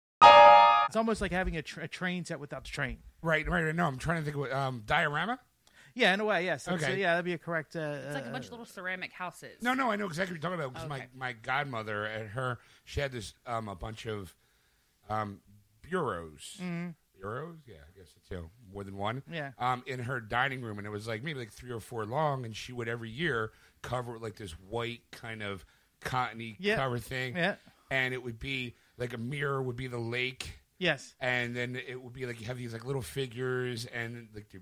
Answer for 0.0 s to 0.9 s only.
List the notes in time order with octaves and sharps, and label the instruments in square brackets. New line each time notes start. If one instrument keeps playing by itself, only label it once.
[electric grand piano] D5 F5 G#5 A#5 D#6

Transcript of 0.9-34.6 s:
It's almost like having a, tra- a train set without the train. Right, right, right. No, I'm trying to think of what, um, diorama? Yeah, in a way, yes. That's- Okay. uh, yeah, that'd be a correct. Uh, It's like a bunch of little ceramic houses. No, no, I know exactly what you're talking about. 'cause Okay. my, my godmother and her, she had this, um, a bunch of um, bureaus. Bureaus? Yeah, I guess it's, you know, more than one. Yeah. Um, in her dining room, and it was like maybe like three or four long, and she would every year cover it with like this white kind of cottony Yeah. cover thing. Yeah. And it would be like a mirror would be the lake. Yes. and then it would be like you have these like little figures, and like there'd